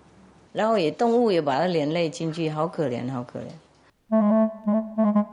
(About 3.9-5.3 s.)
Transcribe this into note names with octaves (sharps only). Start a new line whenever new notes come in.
A3
G#3
A3
G#3
A3
A3
G#3
G#3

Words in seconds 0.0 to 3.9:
然后也动物也把它连累进去，好可怜，好可怜。